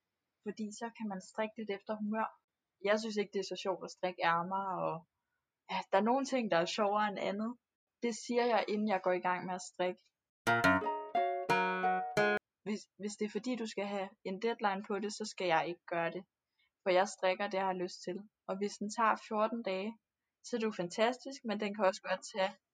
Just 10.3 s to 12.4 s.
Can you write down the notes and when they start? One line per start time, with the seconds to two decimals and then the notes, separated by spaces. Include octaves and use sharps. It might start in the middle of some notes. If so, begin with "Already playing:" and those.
10.47 A#2 A#4 F5 A#5
10.64 F#2
10.81 G#4 D#5 A#5
11.15 F#4 C#5 F5
11.49 F#3 A#4 F5 A#5
11.83 A#4 D#5 F#5
12.17 G#3 F4 G#4 C5 F#5